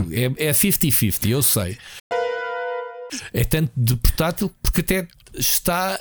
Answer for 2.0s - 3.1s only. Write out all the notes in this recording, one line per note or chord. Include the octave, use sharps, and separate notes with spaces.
A#4 B4 F5